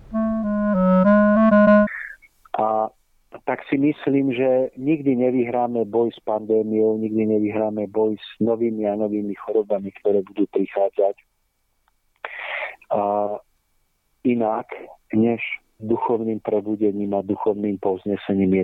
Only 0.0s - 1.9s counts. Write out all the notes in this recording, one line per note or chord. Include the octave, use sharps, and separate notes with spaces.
A3
G#3
F#3
G#3
A3
G#3
G#3